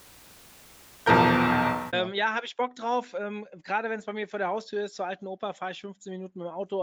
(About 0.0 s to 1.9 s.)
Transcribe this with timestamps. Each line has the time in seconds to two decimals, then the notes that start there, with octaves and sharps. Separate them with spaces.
1.06 D#1 B1 E2 F3 A#4 G6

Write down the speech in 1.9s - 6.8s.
ähm, ja habe ich Bock drauf. Ähm, Gerade wenn es bei mir vor der Haustür ist, zur alten Oper, fahre ich 15 Minuten mit dem Auto.